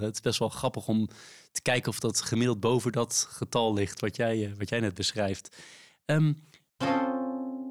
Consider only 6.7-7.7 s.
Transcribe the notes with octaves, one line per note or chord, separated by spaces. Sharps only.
C4 C#4 F4 A4 D#5